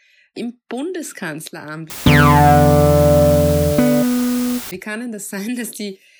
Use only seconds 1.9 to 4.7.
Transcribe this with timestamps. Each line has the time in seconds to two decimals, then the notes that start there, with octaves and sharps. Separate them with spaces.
2.06 E2 D3 B3
3.78 B3